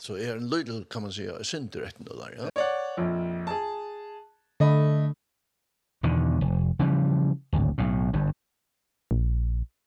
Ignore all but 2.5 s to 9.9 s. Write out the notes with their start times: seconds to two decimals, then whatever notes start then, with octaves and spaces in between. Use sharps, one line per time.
2.56 C#5 D5 F#5
2.97 A#1 F2
3.47 G#4 A5
4.60 D3 A3 D#5 B5
6.03 E2 B2 D3 D#3
6.41 F1
6.79 C#3 E3 F3 G3
7.53 D1 G#1 D2
7.78 B1 A2
8.13 G1 G2
9.11 A#1